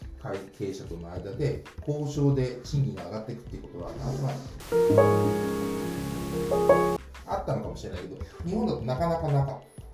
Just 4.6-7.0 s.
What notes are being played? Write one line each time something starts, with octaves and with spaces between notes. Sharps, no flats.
F3 A#4
G#2
G#4 C#5
F3
G#2
C#4
C#4
F3
C#2
C#2
F3 A#4
F3 G#4 C#5
F3 G#4 C#5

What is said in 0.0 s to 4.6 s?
会経営者との間で交渉で賃金が上がっていくっていうことは、ま